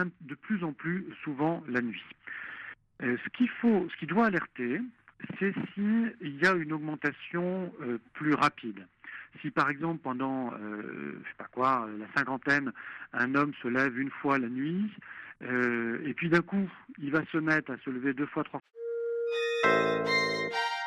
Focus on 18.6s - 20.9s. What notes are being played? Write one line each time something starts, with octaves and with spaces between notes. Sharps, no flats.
A#4
D#6 A6 A#6
A1 C5 E5
C6 A#6 C7
F5 G5 A#5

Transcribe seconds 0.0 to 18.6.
de plus en plus souvent la nuit. Euh, ce qu'il faut, ce qui doit alerter, c'est s'il y a une augmentation plus rapide. Si par exemple pendant, euh, je sais pas quoi, la cinquantaine, un homme se lève une fois la nuit, euh, et puis d'un coup, il va se mettre à se lever deux fois, trois